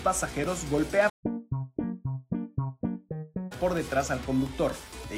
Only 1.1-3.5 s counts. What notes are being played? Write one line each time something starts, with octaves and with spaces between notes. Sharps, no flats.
F#3 A#3 D4
C3
F#3 A#3 D4
C3
F#3 A#3 D4
C3
F#3 A#3 D4
D#3
F#3